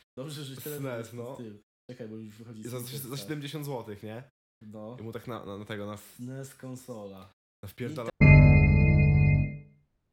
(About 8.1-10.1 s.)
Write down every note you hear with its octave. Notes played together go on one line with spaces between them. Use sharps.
G1 E2 D3 G#3 C7 D#7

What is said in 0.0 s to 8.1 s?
Dobrze, że teraz SNES, no. Czekaj, bo już wychodzi za, za 70 zł, nie? No. I mu tak na, na, na tego, na... SNES konsola. Wpierdala...